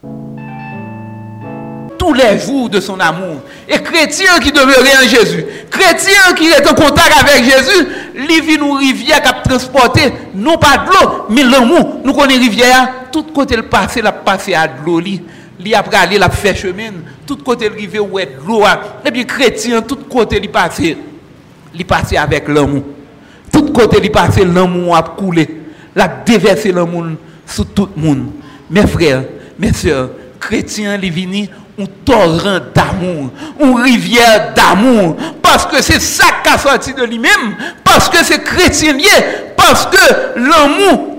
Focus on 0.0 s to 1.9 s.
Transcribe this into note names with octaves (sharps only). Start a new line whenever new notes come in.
C#3 E3 A3
A5
G5
A5
A2 G3
C#3 E3 A3 A5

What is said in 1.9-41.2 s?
tous les jours de son amour. Et chrétien qui demeurait en Jésus, chrétien qui est en contact avec Jésus, vit nous rivière qui a transporté, non pas de l'eau, mais l'amour. Nous connaissons rivière, tout côté le passé, la passé à de l'eau. Li après aller la fait chemin, tout côté le rivière où est de l'eau. Et puis chrétien, tout côté il passé, il passé avec l'amour. Tout côté il passé l'amour a coulé, la déversé l'amour sur tout le monde. Mes frères, mes soeurs, chrétiens, il vini un torrent d'amour, une rivière d'amour, parce que c'est ça qui a sorti de lui-même, parce que c'est chrétien parce que l'amour